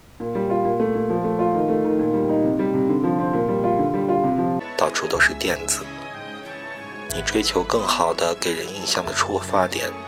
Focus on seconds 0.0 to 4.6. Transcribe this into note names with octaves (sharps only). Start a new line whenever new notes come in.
A#2
G3
F4
A#2
A3
A#2
F3
A3
F4
D#3
A3
D#3
A#2
G3
D#4
C3
G3
C3
D3
F3
C4
A#2
G3
F4
D3
G3
F4
C3
F3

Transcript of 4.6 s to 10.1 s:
到处都是垫子。你追求更好的给人印象的出发点